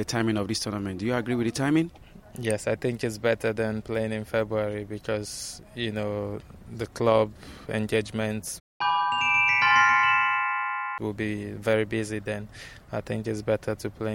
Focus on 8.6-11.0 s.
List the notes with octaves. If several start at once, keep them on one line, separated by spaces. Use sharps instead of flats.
G#5 B5 D6 G6
F7
D7 E7
D7 E7
B6 C#7
G#5 C6 F6 A6 B6
A#6 C7
B6 C#7
E7 F#7